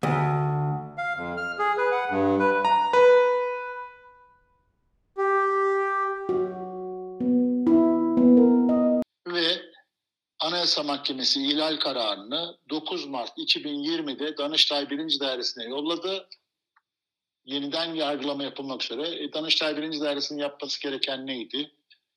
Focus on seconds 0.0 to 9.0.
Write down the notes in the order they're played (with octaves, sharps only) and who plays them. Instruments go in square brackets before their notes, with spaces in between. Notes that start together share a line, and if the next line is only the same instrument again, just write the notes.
[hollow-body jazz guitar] D2
[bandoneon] F5
F2
F6
G#4
B4
F#5
G2
B4
[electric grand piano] A#5
B4
[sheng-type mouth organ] G4
[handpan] F#4
B3
E4
B3
A#4
D#5